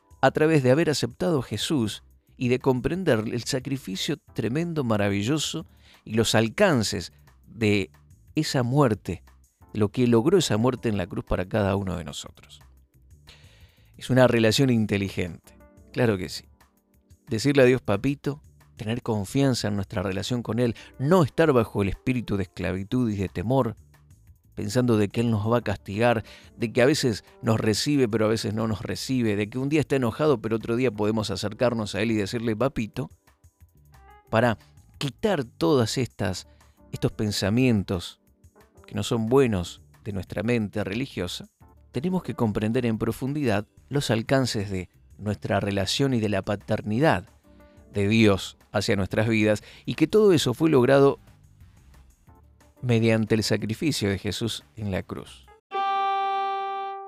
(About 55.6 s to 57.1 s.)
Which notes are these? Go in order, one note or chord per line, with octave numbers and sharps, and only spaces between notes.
G4